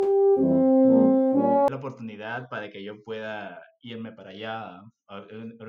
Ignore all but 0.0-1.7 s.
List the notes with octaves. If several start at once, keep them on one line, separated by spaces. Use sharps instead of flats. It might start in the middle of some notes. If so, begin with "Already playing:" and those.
Already playing: G4
F2 E3 G3 C4
A#2 F3 G#3
A#2 G3 C#4